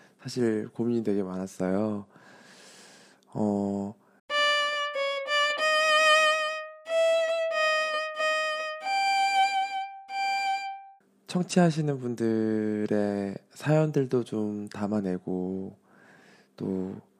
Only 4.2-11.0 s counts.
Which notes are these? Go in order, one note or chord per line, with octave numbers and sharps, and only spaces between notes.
D5
C#5
D5
D#5
E5
D#5
D#5
G5
G5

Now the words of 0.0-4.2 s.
사실 고민이 되게 많았어요. 어,